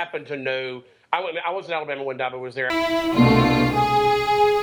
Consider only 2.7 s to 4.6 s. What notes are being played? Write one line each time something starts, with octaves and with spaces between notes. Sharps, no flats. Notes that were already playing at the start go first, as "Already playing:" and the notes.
Already playing: E4
C2 B2 A3 D4 F4
G#4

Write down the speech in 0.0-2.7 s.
happen to know. I went, I was in Alabama when Dabo was there.